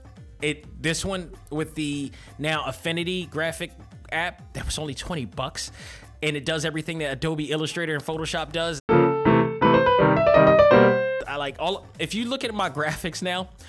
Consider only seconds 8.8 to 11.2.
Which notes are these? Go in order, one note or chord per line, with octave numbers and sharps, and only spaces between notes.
C#3 F3 A#3 A4
C3 E3 A3
C3 E3 A3 B4
C5
B4
C3 D#3 G3
E5
D5
C3 D#3 G3 D#5
D#5
D5
B2 G3 A#3 C5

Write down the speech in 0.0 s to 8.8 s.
it this one with the now Affinity graphic app that was only 20 bucks and it does everything that Adobe Illustrator and Photoshop does.